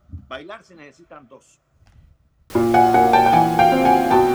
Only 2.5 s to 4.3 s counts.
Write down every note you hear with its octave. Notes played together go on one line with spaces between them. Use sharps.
A#2
F#5 G#5
A#3 F#5 G#5
G5 A5
G5
E3 F#5 G#5
F5 G5
C4
F#5 G#5
B2 G5 A5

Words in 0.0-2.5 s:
bailar se necesitan dos.